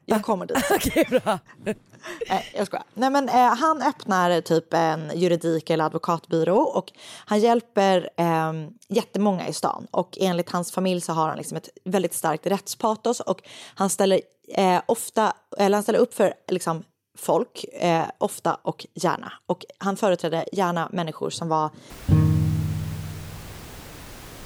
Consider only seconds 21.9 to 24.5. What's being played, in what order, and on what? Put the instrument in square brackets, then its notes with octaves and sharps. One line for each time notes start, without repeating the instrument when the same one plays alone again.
[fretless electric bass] F#2 A2 D#3